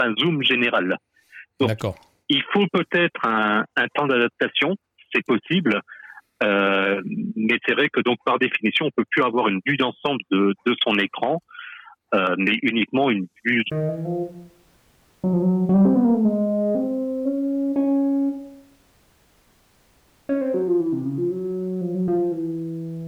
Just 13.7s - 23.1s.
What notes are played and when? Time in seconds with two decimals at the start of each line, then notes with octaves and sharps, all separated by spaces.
13.71 D#3
13.88 E3
14.05 F3
15.24 F#3
15.33 F3
15.42 F#3
15.69 F#3
15.74 G3
15.85 C4
15.95 B3
16.04 A#3
16.15 A3
16.25 G#3
16.75 C4
17.25 C#4
17.76 C#4
20.29 C#4
20.41 C4
20.54 F#3
20.68 F3
20.80 E3
20.93 C3
21.05 C#3
21.18 F3
21.31 F#3
21.81 F3
21.95 F#3
22.08 F3
22.32 E3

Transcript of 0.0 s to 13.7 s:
un zoom général. D'accord. Il faut peut-être un, un temps d'adaptation, c'est possible, euh, mais c'est vrai que donc par définition, on peut plus avoir une vue d'ensemble de, de son écran, euh, mais uniquement une vue